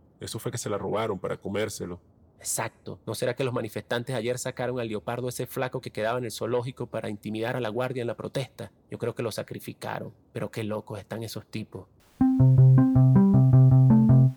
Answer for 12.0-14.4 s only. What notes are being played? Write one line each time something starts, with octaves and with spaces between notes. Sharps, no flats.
C4
C3
C3
C4
C3
G3
C3
C3
C3
A3
C3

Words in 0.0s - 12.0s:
Eso fue que se la robaron para comérselo. Exacto. ¿No será que los manifestantes ayer sacaron al leopardo ese flaco que quedaba en el zoológico para intimidar a la guardia en la protesta? Yo creo que lo sacrificaron. Pero qué locos están esos tipos.